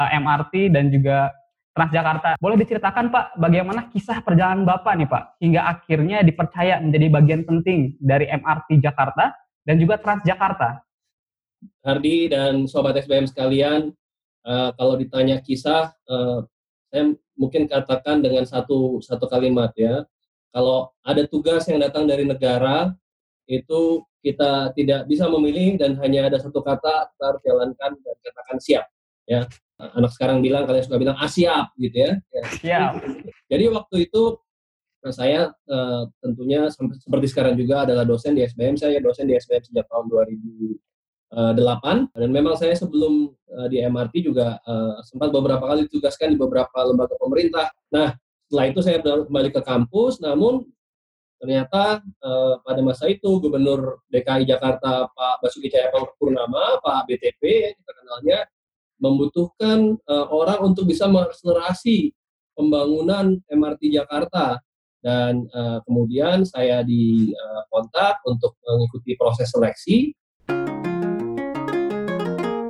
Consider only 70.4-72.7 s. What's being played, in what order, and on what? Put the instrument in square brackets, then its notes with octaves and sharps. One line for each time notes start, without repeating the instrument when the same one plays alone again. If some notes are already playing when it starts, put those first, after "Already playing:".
[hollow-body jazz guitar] C#3 F4
C#2 D#4
F3 F4
G#3
A#2
C#4
C#3 D#4
G#4
C#2 F4
G#3 G#4
F3 C#5
G#4
F2 A#4
F4
A#3 G#4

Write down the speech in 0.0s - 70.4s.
Eh, MRT dan juga Transjakarta. Boleh diceritakan Pak bagaimana kisah perjalanan Bapak nih Pak hingga akhirnya dipercaya menjadi bagian penting dari MRT Jakarta dan juga Transjakarta. Hardi dan Sobat SBM sekalian, uh, kalau ditanya kisah, uh, saya mungkin katakan dengan satu satu kalimat ya. Kalau ada tugas yang datang dari negara, itu kita tidak bisa memilih dan hanya ada satu kata kita harus jalankan dan katakan siap ya. Anak sekarang bilang kalian suka bilang ah siap gitu ya, ya. siap. Jadi waktu itu nah, saya uh, tentunya seperti sekarang juga adalah dosen di SBM saya dosen di SBM sejak tahun 2008 eh, dan memang saya sebelum uh, di MRT juga uh, sempat beberapa kali ditugaskan di beberapa lembaga pemerintah. Nah setelah itu saya kembali ke kampus. Namun Ternyata eh, pada masa itu Gubernur DKI Jakarta Pak Basuki Cahayapurnama, Pak BTP kita kenalnya membutuhkan eh, orang untuk bisa mengakselerasi pembangunan MRT Jakarta. Dan eh, kemudian saya dikontak untuk mengikuti proses seleksi.